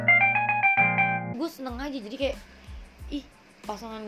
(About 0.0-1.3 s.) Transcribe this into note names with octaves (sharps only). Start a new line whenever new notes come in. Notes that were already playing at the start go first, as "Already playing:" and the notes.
Already playing: A#2 G#3
F5
G5
G#5
G#5
G5
A#2 F3 G#3 G5
G5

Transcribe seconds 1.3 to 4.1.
gue seneng aja. Jadi kayak ih pasangan